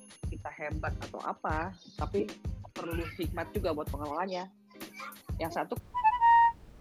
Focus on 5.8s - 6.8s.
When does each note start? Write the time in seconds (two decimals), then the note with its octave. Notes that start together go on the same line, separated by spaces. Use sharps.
5.95 B5
6.03 A5
6.12 B5
6.20 A#5